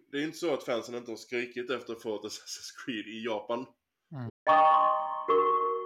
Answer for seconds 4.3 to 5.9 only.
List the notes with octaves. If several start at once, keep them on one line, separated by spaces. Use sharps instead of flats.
D#5 G5 A#5 C#6 D#6
C6
F#4 A#4 C#6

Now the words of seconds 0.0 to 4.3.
Det är inte så att fansen inte har skrikit efter att få ett Assassin's Creed i Japan. Mm.